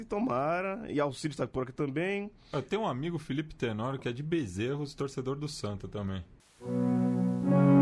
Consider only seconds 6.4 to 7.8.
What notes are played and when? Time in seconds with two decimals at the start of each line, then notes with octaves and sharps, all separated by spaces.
6.61 B2 F#3 B3
7.43 C#3 F#3 C#4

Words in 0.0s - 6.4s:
Tomara. E Alcílio está por aqui também. Eu tenho um amigo, Felipe Tenório, que é de Bezerros, torcedor do Santa também.